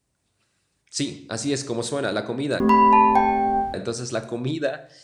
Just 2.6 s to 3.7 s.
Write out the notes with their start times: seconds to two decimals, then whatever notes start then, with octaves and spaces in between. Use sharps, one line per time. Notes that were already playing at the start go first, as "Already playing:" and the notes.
Already playing: A3 C4 G4
2.69 B5
2.93 A5
3.15 G5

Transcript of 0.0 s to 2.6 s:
Sí, así es como suena, la comida.